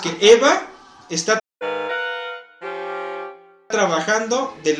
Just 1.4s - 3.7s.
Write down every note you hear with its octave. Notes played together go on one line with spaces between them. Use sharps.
G#2 D#3 B4 F5
A#4 B4 F5 F#5
F3 C#4 G4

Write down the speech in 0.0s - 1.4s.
que Eva está